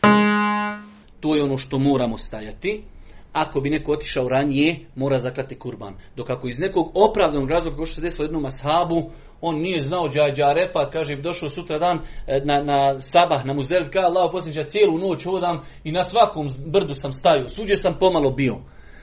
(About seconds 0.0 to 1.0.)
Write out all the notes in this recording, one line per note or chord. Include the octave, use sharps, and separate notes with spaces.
G#3